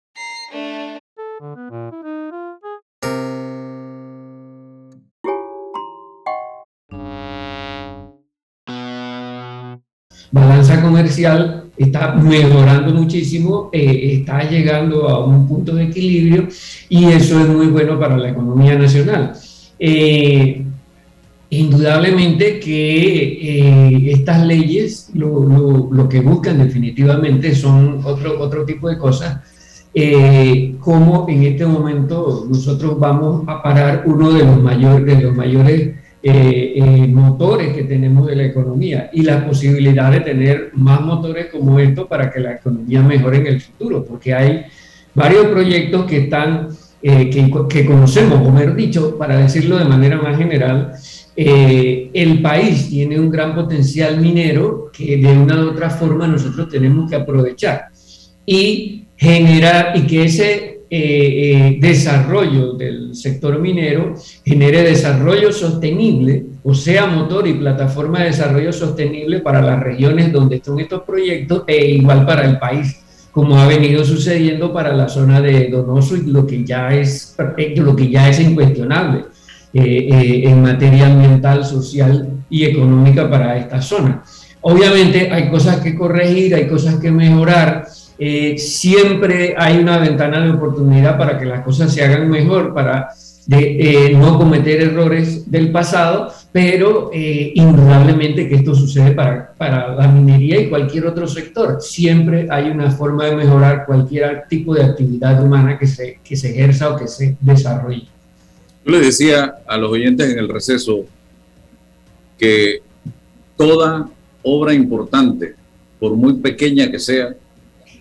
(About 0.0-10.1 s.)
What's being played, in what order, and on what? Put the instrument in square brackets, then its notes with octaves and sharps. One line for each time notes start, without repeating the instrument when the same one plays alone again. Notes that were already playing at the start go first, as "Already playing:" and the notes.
[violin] A#5 C7
A3 D4
[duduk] A4
D3
B3
A#2
E4
D#4
F4
G#4
[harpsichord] C3 A#4
[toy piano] E4 F4 G4 G#4 C#5 G#5
A#5 C6
D#5 F#5 G5 C6 C#6
[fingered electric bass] F1 G2 [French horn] C#3 [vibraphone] D4
[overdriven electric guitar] B2 B3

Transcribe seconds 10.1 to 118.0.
balanza comercial está mejorando muchísimo, está llegando a un punto de equilibrio y eso es muy bueno para la economía nacional. Indudablemente que eh, estas leyes lo, que buscan definitivamente son otro, otro tipo de cosas, eh, como en este momento nosotros vamos a parar uno de los, mayores de los mayores eh, motores que tenemos de la economía y la posibilidad de tener más motores como estos para que la economía mejore en el futuro, porque hay varios proyectos que están, que, que conocemos, o mejor dicho, para decirlo de manera más general, eh, el país tiene un gran potencial minero que de una u otra forma nosotros tenemos que aprovechar. Y generar y que ese eh, eh, desarrollo del sector minero genere desarrollo sostenible, o sea, motor y plataforma de desarrollo sostenible para las regiones donde están estos proyectos e igual para el país como ha venido sucediendo para la zona de Donoso y lo que ya es, lo que ya es incuestionable eh, eh, en materia ambiental, social y económica para esta zona. Obviamente hay cosas que corregir, hay cosas que mejorar. Eh, siempre hay una ventana de oportunidad para que las cosas se hagan mejor, para no cometer errores del pasado, pero indudablemente que esto sucede para, para la minería y cualquier otro sector. Siempre hay una forma de mejorar cualquier tipo de actividad humana que se, que se ejerza o que se desarrolle. Yo le decía a los oyentes en el receso que toda obra importante, por muy pequeña que sea,